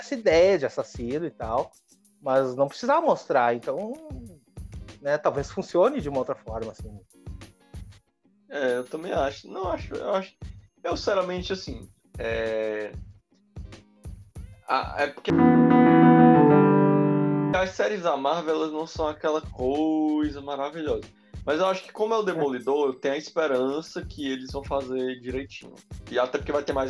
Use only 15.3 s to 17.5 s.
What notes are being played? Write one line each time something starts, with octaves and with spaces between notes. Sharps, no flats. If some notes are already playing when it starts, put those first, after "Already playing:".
Already playing: F#2 E3
B3
B3
B3
E3
B3
B3
D3
G3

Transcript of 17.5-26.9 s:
as séries da Marvel elas não são aquela coisa maravilhosa. Mas eu acho que como é o Demolidor, eu tenho a esperança que eles vão fazer direitinho. E até porque vai ter mais